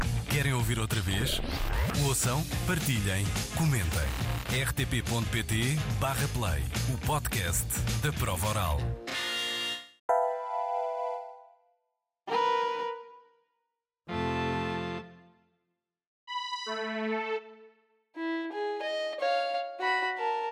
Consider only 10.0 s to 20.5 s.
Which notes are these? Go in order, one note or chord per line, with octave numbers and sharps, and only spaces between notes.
B4 E5 F5 G5 A5 B5
A#4 B4
F2 C3 F3 A3 A5
B5
A3
A4
E4
G#4
D#5
C#5 F5
F#4 B5
A#4 A5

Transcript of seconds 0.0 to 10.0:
Querem ouvir outra vez? Ouçam, partilhem, comentem. rtp.pt/play o podcast da prova oral.